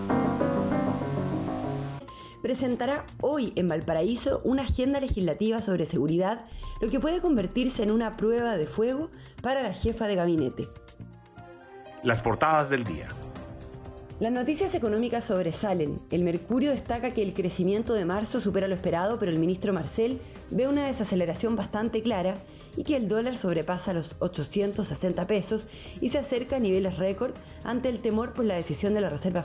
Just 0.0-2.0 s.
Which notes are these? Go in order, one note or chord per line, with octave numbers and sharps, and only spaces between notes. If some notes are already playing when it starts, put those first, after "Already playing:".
Already playing: G2
G1 A#3 C4
G1
E3 B3 C#4
G2
G1 C4 D4
G1
C#3
F#2
G#1
G#1
C#3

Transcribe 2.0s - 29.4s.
presentará hoy en Valparaíso una agenda legislativa sobre seguridad, lo que puede convertirse en una prueba de fuego para la jefa de gabinete. Las portadas del día. Las noticias económicas sobresalen. El Mercurio destaca que el crecimiento de marzo supera lo esperado, pero el ministro Marcel ve una desaceleración bastante clara y que el dólar sobrepasa los 860 pesos y se acerca a niveles récord ante el temor por la decisión de la Reserva